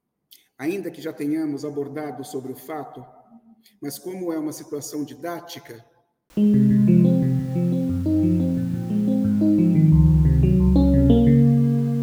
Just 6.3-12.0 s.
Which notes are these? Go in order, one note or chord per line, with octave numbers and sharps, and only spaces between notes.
G#3
C3
C3
F3
C4
C3
C3
F3
C4
F#2
D#4
F3
C4
A#2
A#2
G#3
C4
G#2
D#4
F3
D#3
C#2
C#2
C3
F#3
C#2
C#4
C3
A#3
C#3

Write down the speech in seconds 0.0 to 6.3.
ainda que já tenhamos abordado sobre o fato, mas como é uma situação didática,